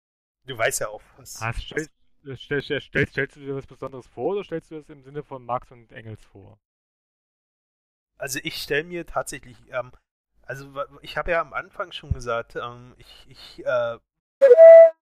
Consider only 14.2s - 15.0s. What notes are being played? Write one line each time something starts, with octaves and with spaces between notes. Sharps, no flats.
C#5
B4
E5